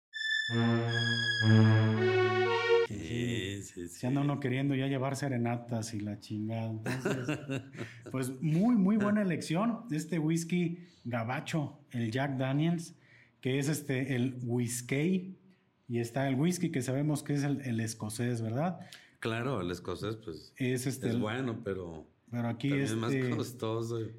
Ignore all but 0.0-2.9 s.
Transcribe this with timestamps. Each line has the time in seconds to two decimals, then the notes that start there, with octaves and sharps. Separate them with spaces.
0.12 A6
0.48 A#2
0.85 G#6
1.39 A2
1.94 F#4
2.44 A#4